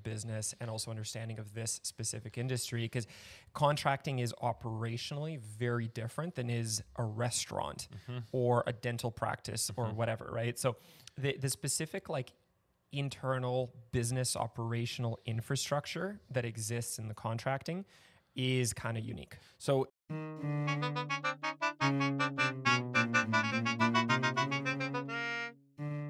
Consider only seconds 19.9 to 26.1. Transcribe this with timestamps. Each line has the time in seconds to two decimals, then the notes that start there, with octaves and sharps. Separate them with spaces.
20.10 D#3
20.39 D3
20.67 C#4
20.82 B3
20.96 B3
21.10 C#4
21.24 C4 D4
21.43 C#4 D#4
21.62 D4 E4
21.81 C#3 C#4 D#4
22.00 C#4
22.19 C4 D4
22.38 C3 C4 D4
22.66 B2 C#4
22.95 A#2 C4 D4
23.14 C4 D4
23.23 A2
23.33 D4 E4
23.43 C#4
23.51 A#2 C4
23.66 C#4
23.80 A#2 D4 E4
23.94 E4 F#4
24.09 C3 D#4 F4
24.23 D#4 F4
24.37 C#3 E4 F#4
24.51 C#4
24.66 C4
24.80 C4
24.94 B3
25.08 A#3
25.79 D3